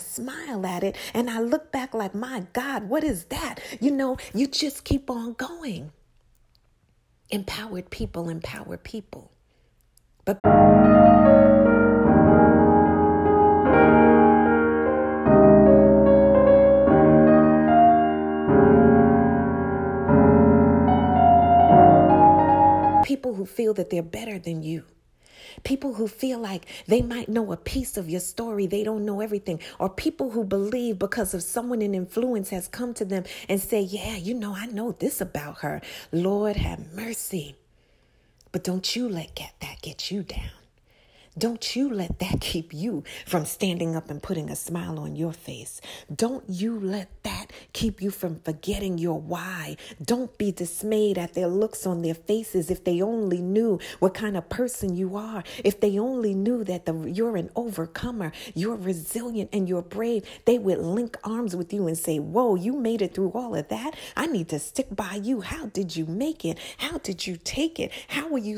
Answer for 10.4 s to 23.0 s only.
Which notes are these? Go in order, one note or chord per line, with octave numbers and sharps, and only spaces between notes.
A#1 G#2 D#3 F5
D#5
F5
D#5
C#5
A#4
F1 D#2 D#3
G#4
A#4
G#4
G#4
G#4
D#2 D#3 A#4 C5
G#4
A#4
G#4
A#4
C5
C#2 C3 D#3 D#5
C#5
C#5
C5
C#5
D#2 D#3 C#5
D#5
F5
F1 D#2 C#3
F1 D#2 C#3
F#5
F5
F5
F#5
F#1 F#2 D#3 F5
G#5
A#5
G#5
G#5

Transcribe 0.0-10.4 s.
smile at it and I look back like, my God, what is that? You know, you just keep on going. Empowered people empower people. But